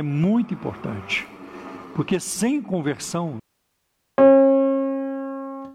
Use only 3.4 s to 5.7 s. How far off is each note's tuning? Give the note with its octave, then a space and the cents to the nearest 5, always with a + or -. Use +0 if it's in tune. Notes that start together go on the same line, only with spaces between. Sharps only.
C#4 -40